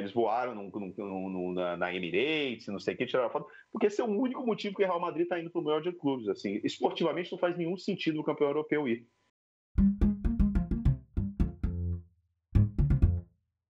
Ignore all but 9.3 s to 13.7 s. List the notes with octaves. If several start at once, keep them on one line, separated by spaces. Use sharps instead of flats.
G3
G#3
A#3
G#3
F3
A#3
C3
G2
F2
F2
G#2
C#3
C3
F2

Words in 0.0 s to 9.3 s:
Eles voaram num, num, num, na, na, Emirates, não sei o que, tiraram foto, porque esse é o único motivo que o Real Madrid está indo para o Mundial de Clubes. Assim. Esportivamente não faz nenhum sentido o campeão europeu ir.